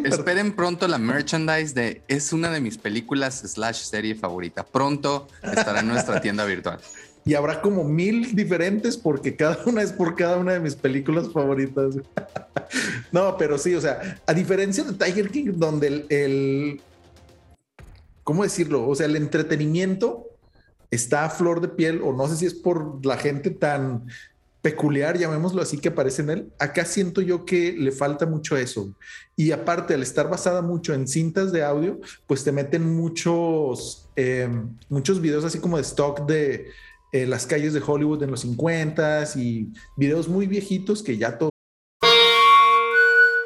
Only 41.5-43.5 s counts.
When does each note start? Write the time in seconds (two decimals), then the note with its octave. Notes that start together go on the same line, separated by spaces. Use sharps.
42.03 A#3 C#6
42.92 F#6